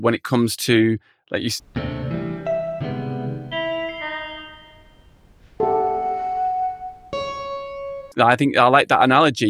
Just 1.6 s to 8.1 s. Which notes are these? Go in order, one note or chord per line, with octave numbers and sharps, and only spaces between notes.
D#2 C3 A3 C4 D4
E3 G3
E5
C3 D#3 G3 G#3 B3
E4 F7 G7
C7
D#4
G4 A4 F#5
C#5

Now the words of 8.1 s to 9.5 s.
I think I like that analogy.